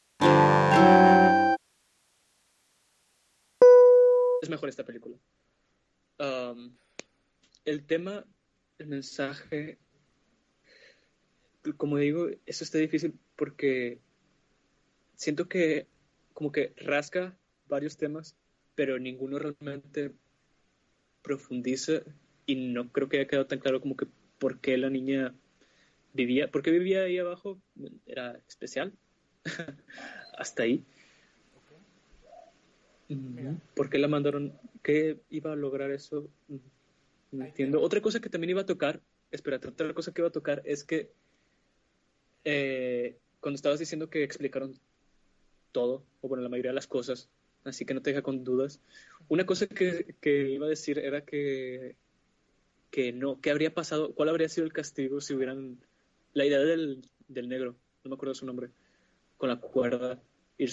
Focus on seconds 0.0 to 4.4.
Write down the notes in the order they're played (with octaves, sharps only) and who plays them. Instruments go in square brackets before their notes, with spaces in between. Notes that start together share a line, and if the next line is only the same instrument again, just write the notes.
[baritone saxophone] G2 [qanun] D3 F3 D4
[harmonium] F#3 [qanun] E4 C5 C#5 [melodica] G5
[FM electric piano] B4